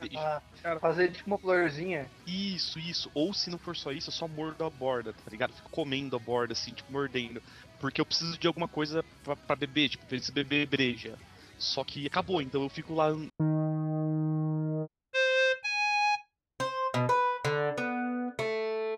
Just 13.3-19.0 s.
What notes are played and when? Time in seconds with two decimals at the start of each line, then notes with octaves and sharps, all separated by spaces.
13.40 D#3
15.14 C5
15.63 G#5
16.60 C5
16.94 B2
17.09 B4
17.45 D3
17.78 B3
18.39 A3